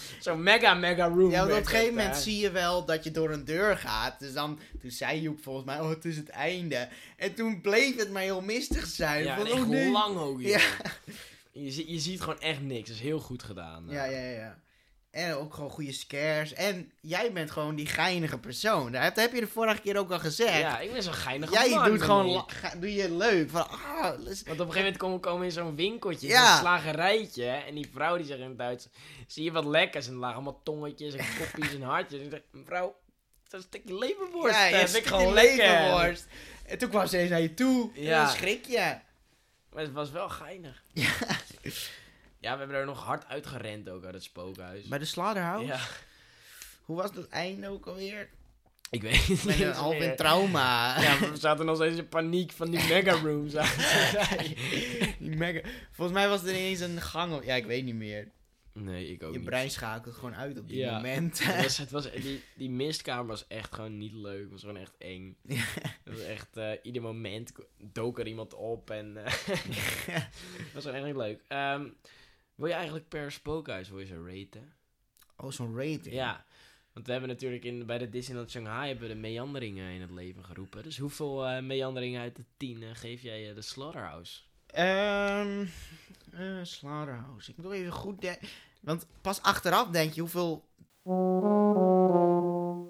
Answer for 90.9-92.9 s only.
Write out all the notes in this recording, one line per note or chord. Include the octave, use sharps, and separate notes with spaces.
F#3
G#3
F#3
F3
F3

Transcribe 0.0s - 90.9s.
zo'n mega, mega room. Ja, op een gegeven moment zie je wel dat je door een deur gaat. Dus dan, toen zei Joep volgens mij, oh, het is het einde. En toen bleef het maar heel mistig zijn. Ja, van, oh nee. Lang ook. Ja. joh. Je, je ziet gewoon echt niks. Dat is heel goed gedaan. Ja, ja, ja, ja. En ook gewoon goede scares. En jij bent gewoon die geinige persoon. Dat heb je de vorige keer ook al gezegd. Ja, ik ben zo'n geinig jij man, doet ben gewoon ga- doe je leuk. Van, ah, Want op een gegeven moment komen we komen in zo'n winkeltje, Ja. zo'n slagerijtje. En die vrouw die zegt in het Duits, zie je wat lekkers? En er lagen allemaal tongetjes en kopjes en hartjes. En ik zeg, mevrouw, dat is een stukje leverworst. ja, Ja, je vind ik gewoon lekker. leverworst. En toen kwam ze eens naar je toe. En Ja. dan schrik je. Maar het was wel geinig. Ja. Ja, we hebben er nog hard uitgerend ook uit het spookhuis. Bij de Slaughterhouse? Ja, Hoe was dat einde ook alweer? ik weet het niet een half in trauma. Ja, we zaten nog steeds in paniek van die mega rooms. Die mega... Volgens mij was er ineens een gang. Ja, ik weet niet meer. Nee, ik ook Je niet. brein schakelt gewoon uit op die Ja. moment. Het was, het was, die, die mistkamer was echt gewoon niet leuk. Het was gewoon echt eng. Het was echt, eh, ieder moment dook er iemand op en eh, het was gewoon echt niet leuk. Ehm, wil je eigenlijk per spookhuis wil je ze raten? Oh, zo'n rating. Ja, want we hebben natuurlijk in, bij de Disneyland Shanghai hebben we de meanderingen in het leven geroepen. Dus hoeveel eh, meanderingen uit de tien eh, geef jij eh, de Slaughterhouse? Ehm eh, Slaughterhouse. Ik moet even goed. Want pas achteraf denk je hoeveel